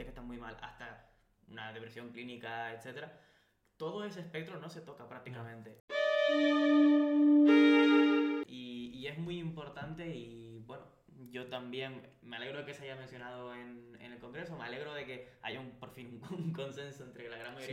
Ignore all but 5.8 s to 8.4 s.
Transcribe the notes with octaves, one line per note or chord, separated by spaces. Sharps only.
D5 D#5
D4
G#4 A#4